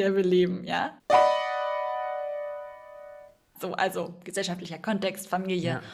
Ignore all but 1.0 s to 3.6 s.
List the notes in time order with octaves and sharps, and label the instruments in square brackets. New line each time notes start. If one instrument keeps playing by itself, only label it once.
[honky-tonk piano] D5 D#5 F#5 B5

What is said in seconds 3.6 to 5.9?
So, also gesellschaftlicher Kontext, Familie, ja.